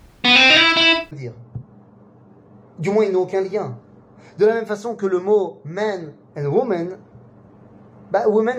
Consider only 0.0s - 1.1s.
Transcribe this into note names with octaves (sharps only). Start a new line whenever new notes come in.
B3
C4
D#4
E4
E4